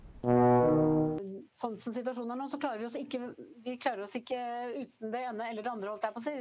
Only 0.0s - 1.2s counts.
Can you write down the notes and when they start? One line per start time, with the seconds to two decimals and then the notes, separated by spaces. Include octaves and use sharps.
0.24 B2
0.62 D#3